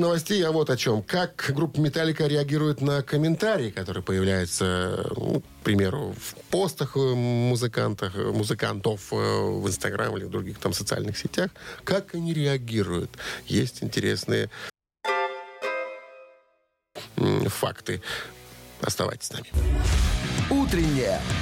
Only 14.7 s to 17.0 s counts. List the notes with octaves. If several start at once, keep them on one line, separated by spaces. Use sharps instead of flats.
G4 C5 F5 A5
E4 G4 C5 D#5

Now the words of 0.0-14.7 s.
новостей, а вот о чем. Как группа «Металлика» реагирует на комментарии, которые появляются, ну, к примеру, в постах э, музыкантах, э, музыкантов э, в Инстаграм или в других там социальных сетях. Как они реагируют? Есть интересные